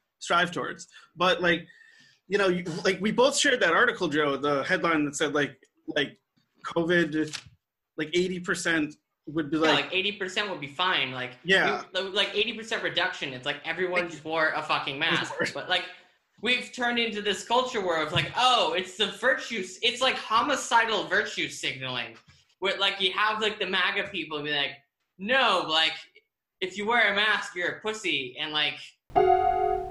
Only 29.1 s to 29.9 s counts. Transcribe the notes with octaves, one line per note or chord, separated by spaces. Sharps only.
F#4 G#4 F5 F#5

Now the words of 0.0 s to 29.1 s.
strive towards. But like, you know, you, like we both shared that article, Joe. The headline that said like like COVID, like eighty percent would be Yeah, like, like eighty percent would be fine. Like Yeah. we- like eighty percent reduction. It's like everyone just wore a fucking mask. but like we've turned into this culture where it's like, oh, it's the virtues. It's like homicidal virtue signaling. Where like you have like the MAGA people be like, no, like if you wear a mask, you're a pussy, and like